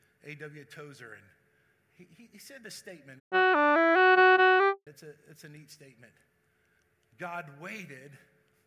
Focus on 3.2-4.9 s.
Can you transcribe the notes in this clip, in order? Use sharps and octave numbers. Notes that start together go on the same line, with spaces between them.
F#4
D4
E4
F#4
F#4
F#4
G4